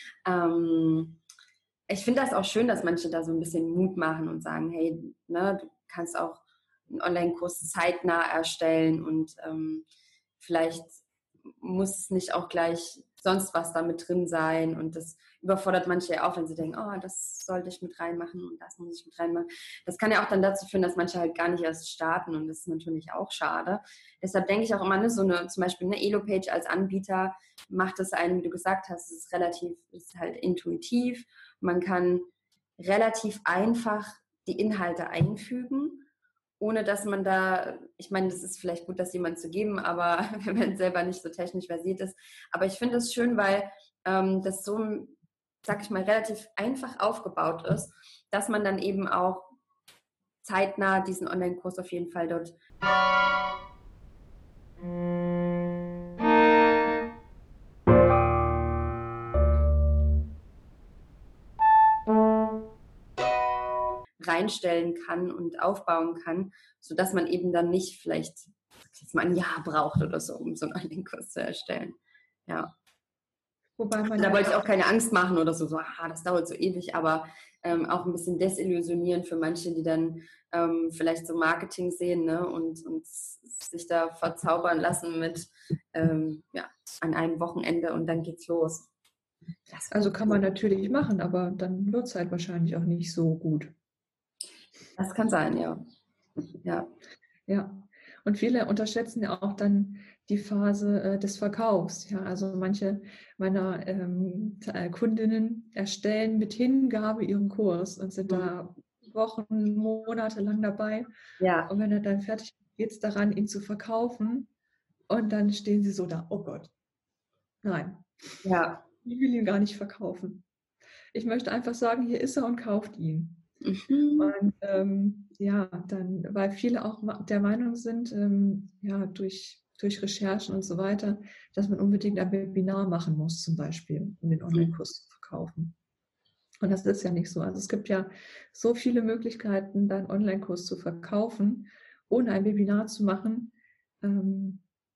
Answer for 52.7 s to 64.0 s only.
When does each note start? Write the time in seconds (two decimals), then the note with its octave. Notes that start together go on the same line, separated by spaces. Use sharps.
52.82 F#3 D5 B5 C#6 F6
54.81 F3
56.22 A#3 D#4 A5
57.87 D#2 A#2 F3 C5 D5
58.10 G5 D6 D#6
59.34 D2 D5
61.60 A5
62.08 A3
63.18 F#4 B4 C#5 D#5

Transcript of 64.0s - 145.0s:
reinstellen kann und aufbauen kann, so dass man eben dann nicht vielleicht jetzt mal ein Jahr braucht oder so, um so einen Online-Kurs zu erstellen. Ja. Wobei man da wollte ich auch keine Angst machen oder so, so, ah, das dauert so ewig, aber ähm, auch ein bisschen desillusionieren für manche, die dann ähm, vielleicht so Marketing sehen ne, und, und sich da verzaubern lassen mit ähm, ja, an einem Wochenende und dann geht's los. also kann man natürlich machen, aber dann wird es halt wahrscheinlich auch nicht so gut. Das kann sein, ja. Ja. Ja. Und viele unterschätzen ja auch dann die Phase äh, des Verkaufs. Ja, also manche meiner ähm, äh, Kundinnen erstellen mit Hingabe ihren Kurs und sind mhm. da Wochen, Monate lang dabei. Ja. Und wenn er dann fertig ist, geht es daran, ihn zu verkaufen. Und dann stehen sie so da, oh Gott, nein. Ja. Ich will ihn gar nicht verkaufen. Ich möchte einfach sagen, hier ist er und kauft ihn. Mhm. Und ähm, ja, dann, weil viele auch der Meinung sind, ähm, ja, durch, durch Recherchen und so weiter, dass man unbedingt ein Webinar machen muss, zum Beispiel, um den. Online-Kurs zu verkaufen. Und das ist ja nicht so. Also es gibt ja so viele Möglichkeiten, deinen Online-Kurs zu verkaufen, ohne ein Webinar zu machen. Ähm,